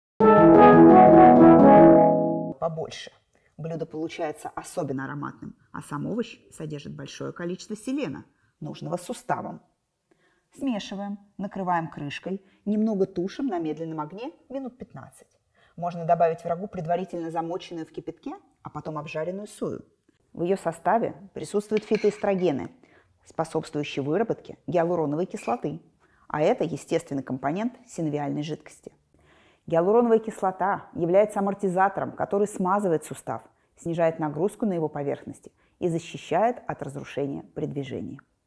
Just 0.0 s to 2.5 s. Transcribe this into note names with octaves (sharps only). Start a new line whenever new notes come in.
G#3 A4
E3
B3 G#4
E3
G#3 F#4
E3
F#4
B3
E4
E3
G#3 C#4
E3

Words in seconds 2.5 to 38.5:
побольше– Блюдо получается особенно ароматным, а сам овощ содержит большое количество селена, нужного суставам. Смешиваем, накрываем крышкой, немного тушим на медленном огне минут 15. Можно добавить врагу предварительно замоченную в кипятке, а потом обжаренную сою. В ее составе присутствуют фитоэстрогены, способствующие выработке гиалуроновой кислоты, а это естественный компонент синовиальной жидкости. Гиалуроновая кислота является амортизатором, который смазывает сустав, снижает нагрузку на его поверхности и защищает от разрушения при движении.